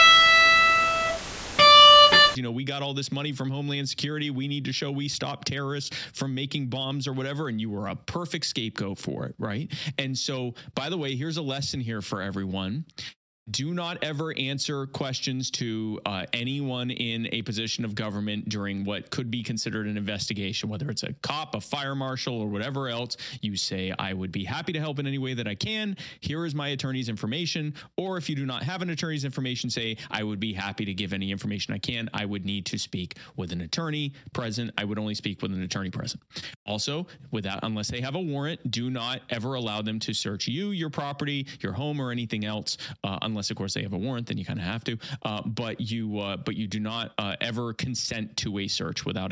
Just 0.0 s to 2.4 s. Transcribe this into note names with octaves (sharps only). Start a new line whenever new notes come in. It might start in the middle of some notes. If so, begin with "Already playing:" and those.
Already playing: E5
D5
D5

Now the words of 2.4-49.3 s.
You know, we got all this money from Homeland Security. We need to show we stop terrorists from making bombs or whatever. And you were a perfect scapegoat for it, right? And so, by the way, here's a lesson here for everyone do not ever answer questions to uh, anyone in a position of government during what could be considered an investigation, whether it's a cop, a fire marshal, or whatever else. You say, I would be happy to help in any way that I can. Here is my attorney's information. Or if you do not have an attorney's information, say, I would be happy to give any information I can. I would need to speak with an attorney present. I would only speak with an attorney present. Also, without unless they have a warrant, do not ever allow them to search you, your property, your home, or anything else, uh, unless of course they have a warrant. Then you kind of have to. Uh, but you, uh, but you do not uh, ever consent to a search without